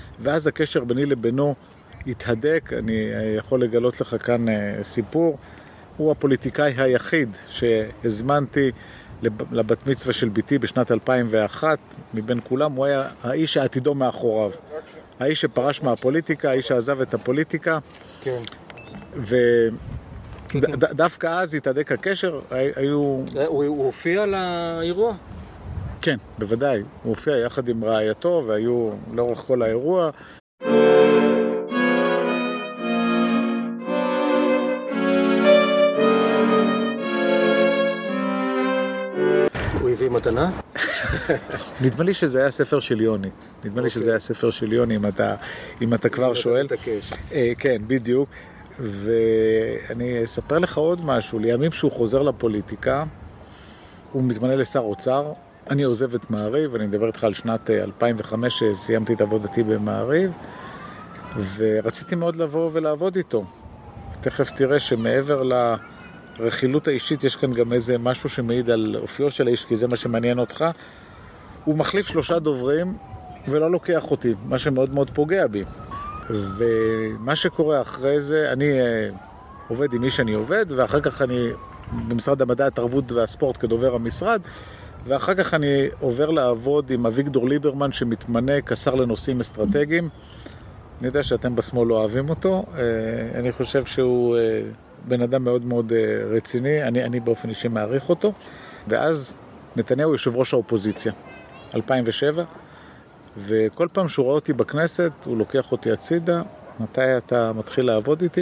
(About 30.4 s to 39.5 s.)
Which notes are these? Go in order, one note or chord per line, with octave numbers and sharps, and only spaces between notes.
D3 F#3 A#3 C5
F3 G#3 B3 C#5
D#5
F3 A#3 C#4 D#5
F#3 B3 D4 C5
F#3 A3 C#4
D5
D3 G3 A#3 C#4 D#5
D#5
F3 A3 C#4 C#5
G3 C4
C5
D3 G3 B3 D4 F#4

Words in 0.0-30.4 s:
ואז הקשר ביני לבינו התהדק. אני יכול לגלות לך כאן סיפור. הוא הפוליטיקאי היחיד שהזמנתי לבת מצווה של בתי בשנת 2001, מבין כולם, הוא היה האיש העתידו מאחוריו. האיש שפרש מהפוליטיקה, האיש שעזב את הפוליטיקה, כן. ודווקא אז התהדק הקשר, הי- היו, הוא הופיע לאירוע? כן, בוודאי, הוא הופיע יחד עם רעייתו והיו לאורך כל האירוע.